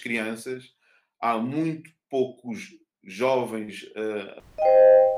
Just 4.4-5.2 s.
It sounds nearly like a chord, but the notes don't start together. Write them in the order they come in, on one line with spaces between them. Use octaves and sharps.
D#5 G5 C5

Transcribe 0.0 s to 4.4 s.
crianças, há muito poucos jovens uh,